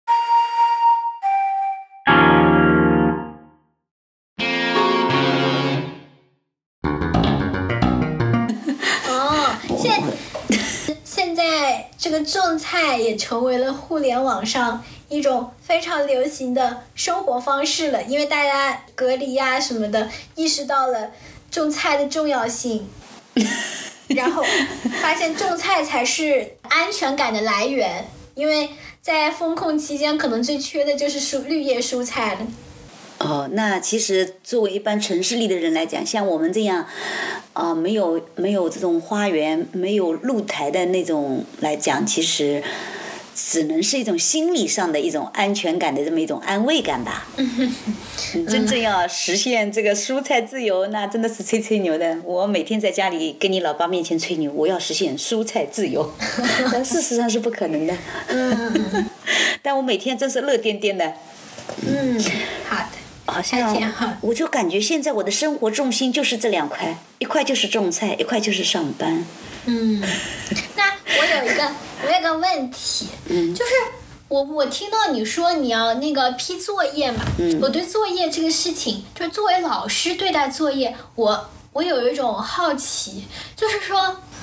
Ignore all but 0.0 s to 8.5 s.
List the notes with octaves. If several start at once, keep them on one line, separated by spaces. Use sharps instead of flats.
A#5
G5
D#2 F3 A#3 C#4 G#5
F2 A#3
F#4 G#4 A#5
C#3 A#3 F#4
D2
E2
A1
C#2
F#2
F#2
A#2
B1
D#3
A#2
A#3